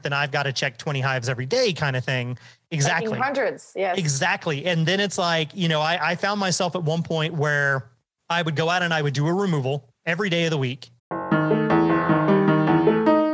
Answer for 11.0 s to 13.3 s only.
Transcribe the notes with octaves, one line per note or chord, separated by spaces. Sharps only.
F#1
D#3
A3
E2
F#1
D#3
G3
D#3
E2
A3
D#4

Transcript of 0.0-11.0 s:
than I've got to check 20 hives every day kind of thing. Exactly. Checking Hundreds. Yes. Exactly. And then it's like, you know, I, I found myself at one point where I would go out and I would do a removal every day of the week.